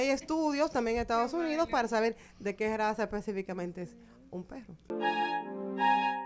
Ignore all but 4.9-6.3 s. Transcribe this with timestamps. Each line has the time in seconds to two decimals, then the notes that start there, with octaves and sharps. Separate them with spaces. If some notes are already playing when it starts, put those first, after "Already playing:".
Already playing: F3 A3 D4
5.02 G#5 A#5
5.41 G3 C4
5.78 G#5 A#5